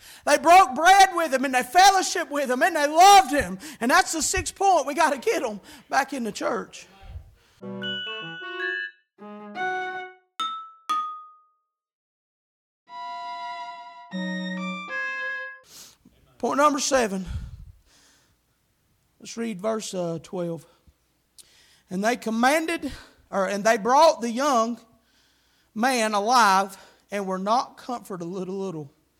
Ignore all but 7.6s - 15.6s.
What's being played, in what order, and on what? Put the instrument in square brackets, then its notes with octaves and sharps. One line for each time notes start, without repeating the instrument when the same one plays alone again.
[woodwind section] B2 G3
[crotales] F#6 F#7
[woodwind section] A3 [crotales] E7
[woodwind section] E3
F4 F#4
[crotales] G#6 A6
[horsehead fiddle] G#3
F#4 F#5
[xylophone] E6
D#6
[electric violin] F5 B5
[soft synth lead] F#3 [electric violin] D#4 A#6
[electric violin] D6
[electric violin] C5 [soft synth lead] G#6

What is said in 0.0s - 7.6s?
They broke bread with him and they fellowship with him and they loved him. And that's the sixth point. We got to get them back in the church.